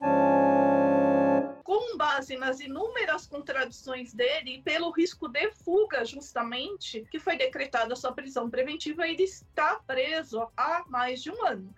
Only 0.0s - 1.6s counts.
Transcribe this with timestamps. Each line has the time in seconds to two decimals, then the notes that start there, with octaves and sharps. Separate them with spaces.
0.02 G#2 F3 C#4 D4 G#5 A5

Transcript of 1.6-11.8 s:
Com base nas inúmeras contradições dele e pelo risco de fuga, justamente, que foi decretada sua prisão preventiva, ele está preso há mais de um ano.